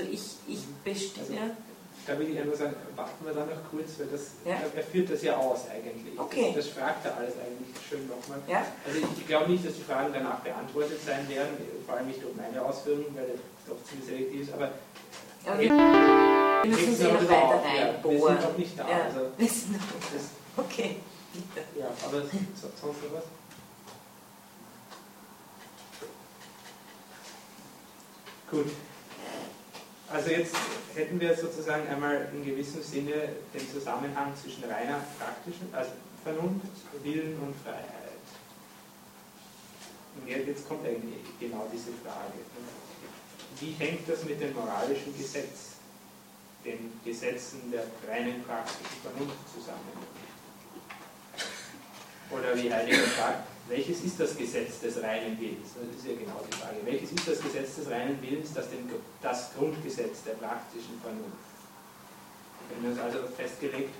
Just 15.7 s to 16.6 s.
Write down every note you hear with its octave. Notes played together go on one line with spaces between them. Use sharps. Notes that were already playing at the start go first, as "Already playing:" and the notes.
Already playing: D4
E4
G4
A4
G4